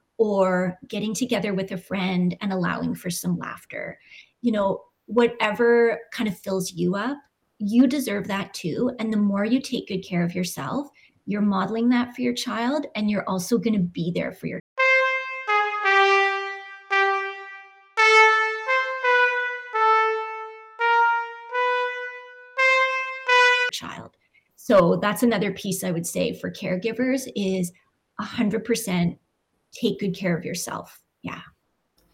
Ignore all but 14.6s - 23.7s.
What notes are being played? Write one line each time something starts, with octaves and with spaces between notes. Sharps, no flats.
C5
G#4
G4
G4
A4
C5
B4
A4
A#4
B4
C5
B4